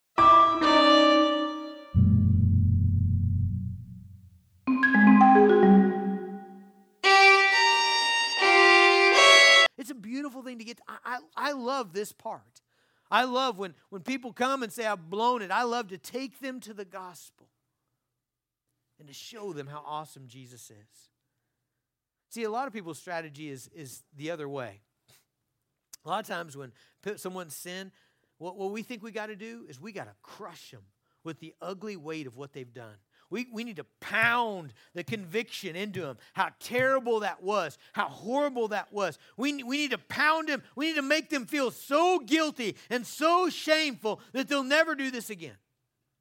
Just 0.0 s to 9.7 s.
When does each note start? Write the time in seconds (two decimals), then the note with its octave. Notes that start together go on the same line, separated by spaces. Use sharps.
0.18 E4 E5 D6
0.61 C#4 D#4 D5
1.94 E1 F#2 A#2 G#3
4.67 C4
4.83 G#6
4.94 G#3
5.07 C4
5.21 G5
5.35 G#4
5.49 F#4
5.63 G3
7.04 G4
7.53 A#5
8.40 F4 G4
9.14 C#5 E5